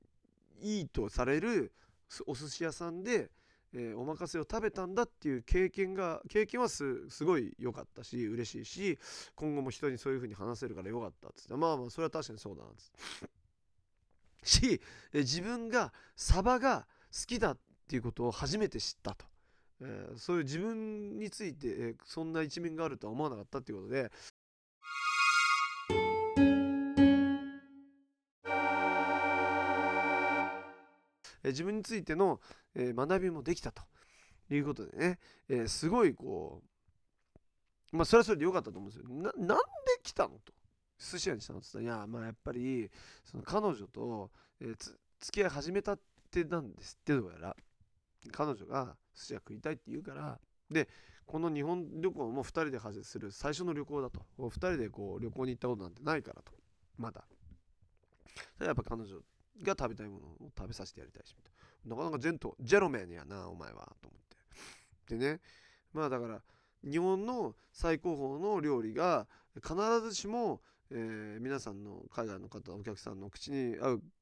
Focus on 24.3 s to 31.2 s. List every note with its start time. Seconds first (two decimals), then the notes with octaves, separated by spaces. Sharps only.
24.81 C#6 D#6 F6 C7 D#7
25.90 A4
26.36 C#4
26.97 C#4
28.45 F#2 D4 A#4 G5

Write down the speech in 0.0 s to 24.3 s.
いいとされるお寿司屋さんで、えー、お任せを食べたんだっていう経験が経験はすごい良かったし嬉しいし今後も人にそういう風に話せるから良かったっつって。まあまあそれは確かにそうだなっつって。し、えー、自分がサバが好きだっていうことを初めて知ったと。えー、そういう自分について、えー、そんな一面があるとは思わなかったっていうことで、